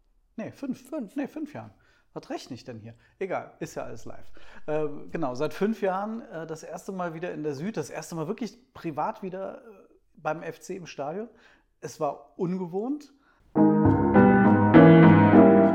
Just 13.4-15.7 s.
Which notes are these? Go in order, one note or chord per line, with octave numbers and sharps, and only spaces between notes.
D#3 G#3 D#4
C#2
B2 G3 B3
G#2
E3 A#3 C#4
G#2
G3 A#3 C#4 E4